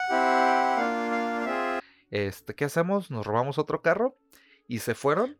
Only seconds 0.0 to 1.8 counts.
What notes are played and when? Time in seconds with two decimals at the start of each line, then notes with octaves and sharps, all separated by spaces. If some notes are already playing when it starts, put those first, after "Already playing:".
Already playing: F#5
0.09 C4 E4 G4
0.76 A#3 D4 F4 F5
1.11 F5
1.41 F5
1.45 C4 F4 G#4 E5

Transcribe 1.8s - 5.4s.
Este, ¿qué hacemos? Nos robamos otro carro y se fueron.